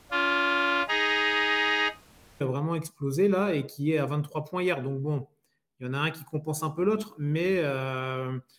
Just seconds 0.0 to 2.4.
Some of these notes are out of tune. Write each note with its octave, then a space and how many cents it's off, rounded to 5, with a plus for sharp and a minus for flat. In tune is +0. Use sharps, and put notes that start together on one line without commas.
C#4 +45 F4 +0
D#4 +10 G#4 +0 A#5 +20